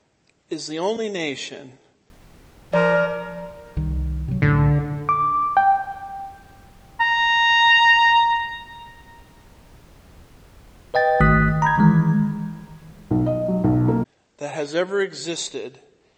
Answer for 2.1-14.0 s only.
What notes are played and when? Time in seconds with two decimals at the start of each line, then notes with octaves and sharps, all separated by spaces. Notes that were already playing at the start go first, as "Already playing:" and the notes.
2.73 F3 A#4 D5
3.76 C2 D#3
4.28 C3 F#3
4.42 C2 F#2 A2 D3
5.09 D6
5.57 G5
7.01 A#5
10.94 B4 D#5 G5 A6
11.20 G#1 D#3 A3 D#6 F#6 B6
11.62 A#5 B5 G6 G#6
11.78 D#3 E3 G#3
13.11 B1
13.26 D#5
13.48 F#3
13.64 B1
13.88 A#3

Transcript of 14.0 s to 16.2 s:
that has ever existed